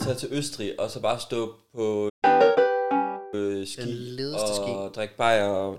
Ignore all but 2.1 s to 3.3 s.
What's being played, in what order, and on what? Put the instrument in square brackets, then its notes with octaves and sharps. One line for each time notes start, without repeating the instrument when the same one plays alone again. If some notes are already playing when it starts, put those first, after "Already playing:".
[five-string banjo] E3 B3 D4 G4 B4
A#4 C#5
G4 B4
G3 C#4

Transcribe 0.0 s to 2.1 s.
tage til Østrig, og så bare stå på